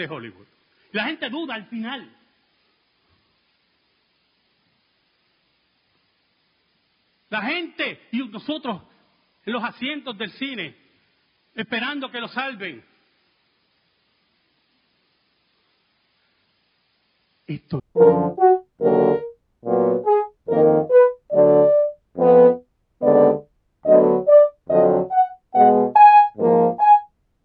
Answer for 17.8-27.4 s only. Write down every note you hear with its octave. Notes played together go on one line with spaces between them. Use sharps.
F#2 D3 F3 A#4
F#4
D#2 D3 F#3 A#3 A#4
A#2 F#3 B3
G#4
F2 D#3 A#3 A#4
B4
D2 D3 F#3 D5
F2 F3 B3
D#2 D3 G#3 B3 D5
D2 D3 F#3 B3 D#5
D5
F2 D3 F#3 D#5
F#5
B2 G#3 B3 F#5
G#5
G#2 F3 A#3
G#5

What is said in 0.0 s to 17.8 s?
de Hollywood. La gente duda al final. La gente y nosotros en los asientos del cine, esperando que lo salven. Esto